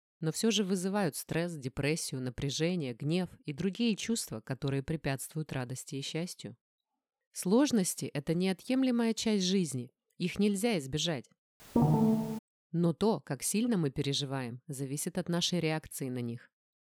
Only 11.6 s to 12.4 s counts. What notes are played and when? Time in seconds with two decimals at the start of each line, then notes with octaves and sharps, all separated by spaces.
11.76 A#3
11.82 D3
11.88 D#3
11.94 A3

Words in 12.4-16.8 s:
Но то, как сильно мы переживаем, зависит от нашей реакции на них.